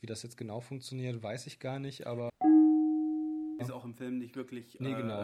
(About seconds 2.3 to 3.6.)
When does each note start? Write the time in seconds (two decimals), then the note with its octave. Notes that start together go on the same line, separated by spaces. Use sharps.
2.41 D#4 F#5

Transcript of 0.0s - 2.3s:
Wie das jetzt genau funktioniert, weiß ich gar nicht, aber.